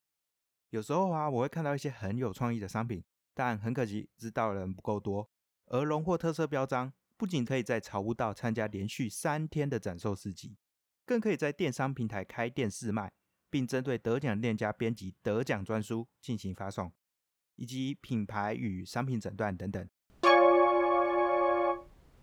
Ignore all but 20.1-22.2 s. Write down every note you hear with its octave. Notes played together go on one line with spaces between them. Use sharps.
F4 C#5 D5 G#5 C#6